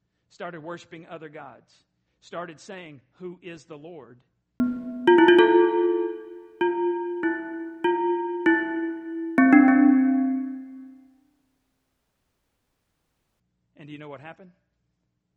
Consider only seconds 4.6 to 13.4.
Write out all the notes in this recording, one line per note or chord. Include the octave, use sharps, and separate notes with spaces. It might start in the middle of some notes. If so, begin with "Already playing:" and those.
Already playing: B3
F4
E4
F4
F4 A4
F4
E4
F4
E4
C4
D4
C4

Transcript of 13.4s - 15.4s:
And do you know what happened?